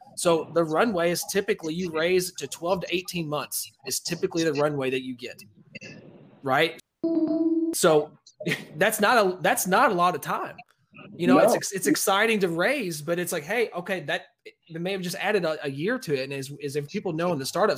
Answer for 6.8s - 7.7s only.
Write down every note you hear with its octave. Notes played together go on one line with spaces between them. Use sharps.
E4
D#4
E4